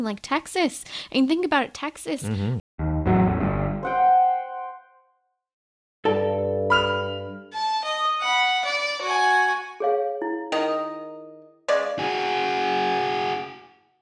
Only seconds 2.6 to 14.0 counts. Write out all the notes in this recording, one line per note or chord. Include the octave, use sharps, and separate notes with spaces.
D#2
A1 E2 A2 F#3
A1 E2
G1 G2
C5 F#5 G5
G2 A4 D5 A5
B5 F6 F7
A5
D#5
F#5 B5
D5
F#4 G#5
G#4 C#5 F5
E4
D#3 A#4 D#5
C#3 G#3 D5
F#4 G#4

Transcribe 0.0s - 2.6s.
like Texas. And think about it Texas, mm-hmm.